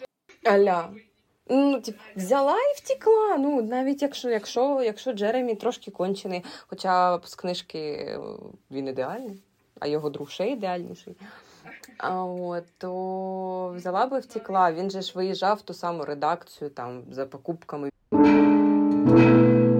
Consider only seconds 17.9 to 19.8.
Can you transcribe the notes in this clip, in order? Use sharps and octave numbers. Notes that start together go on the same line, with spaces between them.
G#3 D4 A4
B2 A3 E4 B4